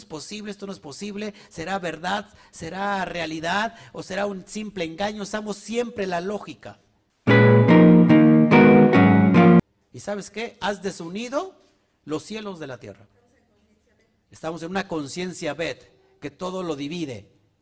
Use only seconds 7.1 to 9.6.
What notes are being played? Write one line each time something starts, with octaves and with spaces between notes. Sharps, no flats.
A#2 G#3 C#4 G#4 B4
F3 A#3 D#4 A#4
D#3 A#3 D#4
D#3 G#3 B3 F#4 A#4
G#2 F#3 C#4 F#4
F3 A#3 C#4 F4